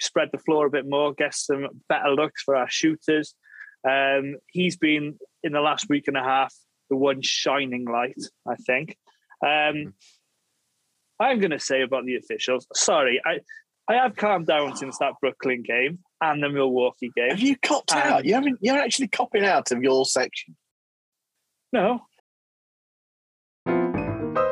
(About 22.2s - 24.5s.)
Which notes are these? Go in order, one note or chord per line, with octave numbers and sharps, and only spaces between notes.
F3 B3 C4 E4 F4
A1 D4 D#7
A2
D#3 A#3
B4 C5 D#5 D#6 E6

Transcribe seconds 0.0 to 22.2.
spread the floor a bit more, get some better looks for our shooters. Um, he's been in the last week and a half the one shining light, I think. Um, I'm going to say about the officials. Sorry, I I have calmed down since that Brooklyn game and the Milwaukee game. Have you copped out? You haven't. You're actually copping out of your section. No,